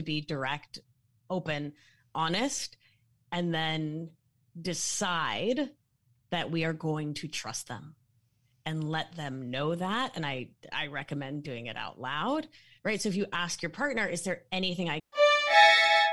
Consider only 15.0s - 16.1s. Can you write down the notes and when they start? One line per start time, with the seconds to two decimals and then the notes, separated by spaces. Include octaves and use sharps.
15.17 D5
15.51 E5 G#5 A6 A#6 C#7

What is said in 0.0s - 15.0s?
be direct, open, honest, and then decide that we are going to trust them and let them know that and i i recommend doing it out loud right? So if you ask your partner is there anything i